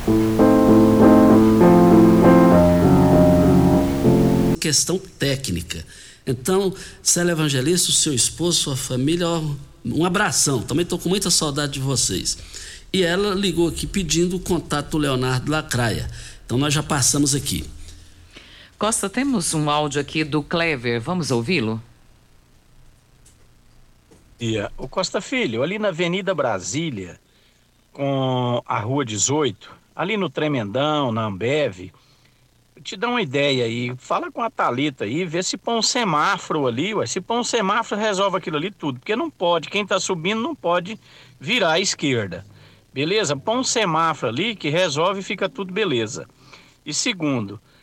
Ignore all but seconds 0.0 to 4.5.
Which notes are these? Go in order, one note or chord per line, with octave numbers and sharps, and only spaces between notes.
A2
A3 C4 D#4
A2
A3 C4 D#4
A2
F3 C4
A2
F3 C4
F2
C#3 F#3
F2
C#3 F#3
C#2
C3 F3 A3 C#4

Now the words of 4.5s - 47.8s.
questão técnica. Então, Célia Evangelista, o seu esposo, sua família, ó, Um abração, também estou com muita saudade de vocês. E ela ligou aqui pedindo o contato do Leonardo Lacraia. Então nós já passamos aqui. Costa, temos um áudio aqui do Clever, vamos ouvi-lo? dia. O Costa Filho, ali na Avenida Brasília, com a Rua 18, ali no Tremendão, na Ambev, te dá uma ideia aí, fala com a Talita aí, vê se põe um semáforo ali, ué. se põe um semáforo resolve aquilo ali tudo, porque não pode, quem tá subindo não pode virar à esquerda. Beleza? Põe um semáforo ali que resolve e fica tudo beleza. E segundo,